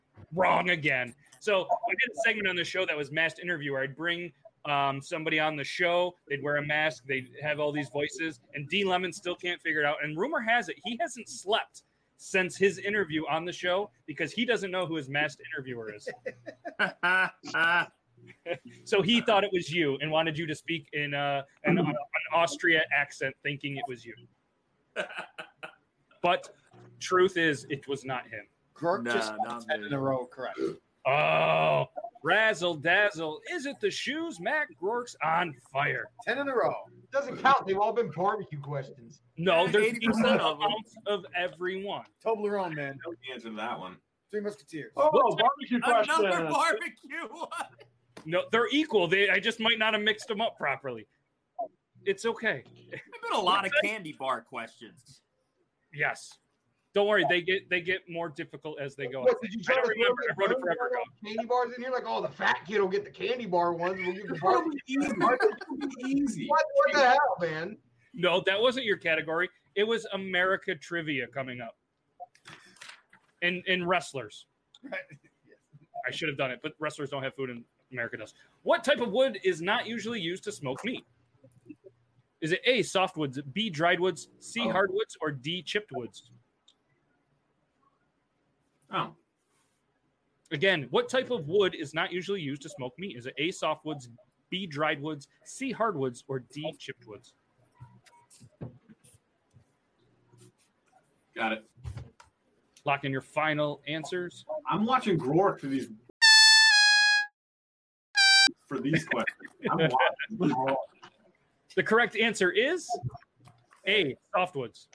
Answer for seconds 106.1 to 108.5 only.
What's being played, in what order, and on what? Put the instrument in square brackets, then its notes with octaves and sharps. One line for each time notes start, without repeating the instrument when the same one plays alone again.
[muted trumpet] A5
G#5
G5